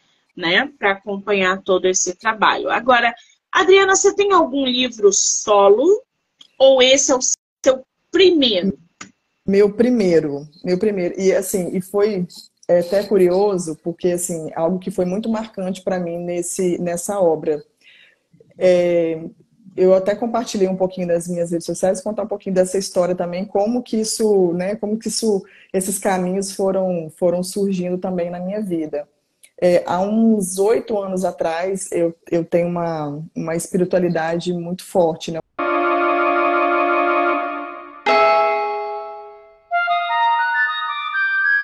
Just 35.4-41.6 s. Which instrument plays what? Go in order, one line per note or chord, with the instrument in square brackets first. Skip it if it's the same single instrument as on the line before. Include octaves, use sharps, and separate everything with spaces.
[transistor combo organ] D4 F4 C#5 D#5
[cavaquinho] G#4 E5 C#6
[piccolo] F5
D#6
A#5
F#6
A6
D#6
D6
G6
G#6